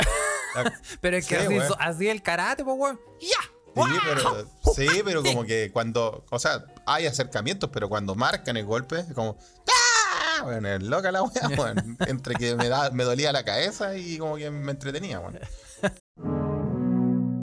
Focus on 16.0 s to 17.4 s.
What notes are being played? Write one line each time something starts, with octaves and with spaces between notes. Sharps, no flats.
E2 D3 G#3
B2 F#3 B3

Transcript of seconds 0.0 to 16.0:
Pero es que Sí, así, el karate, pues, weón. ¡Ya! Sí, pero, sí, pero como que cuando, o sea, hay acercamientos, pero cuando marcan el golpe, es como, ¡ah! Bueno, es loca la wea, weón. Entre que me, da, me dolía la cabeza y como que me entretenía, weón.